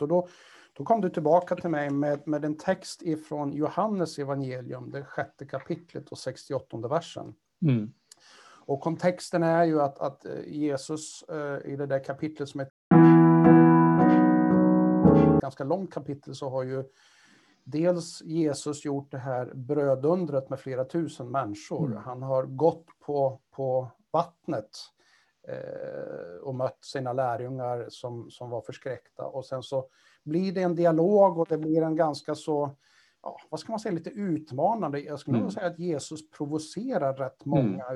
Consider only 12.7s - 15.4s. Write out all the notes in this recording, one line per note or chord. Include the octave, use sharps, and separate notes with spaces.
E3 B3 E4
E3 B3 E4
F#3 B3 D#4
F#3 B3 D#4
E2 D#3 A3 C#4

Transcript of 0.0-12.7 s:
Och då, då kom du tillbaka till mig med, med en text ifrån Johannes evangelium, det sjätte kapitlet och 68 versen. Mm. Och kontexten är ju att, att Jesus eh, i det där kapitlet som är ett